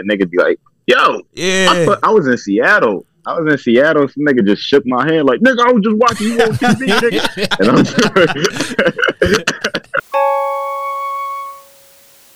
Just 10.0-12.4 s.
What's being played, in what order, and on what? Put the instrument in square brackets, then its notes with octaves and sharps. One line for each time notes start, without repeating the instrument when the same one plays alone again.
[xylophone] C#5 G#5 A5 [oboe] C#6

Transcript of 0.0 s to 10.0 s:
And nigga be like, yo, yeah, I, I was in Seattle. I was in Seattle. Some nigga just shook my hand like, nigga, I was just watching you on TV, nigga. And I'm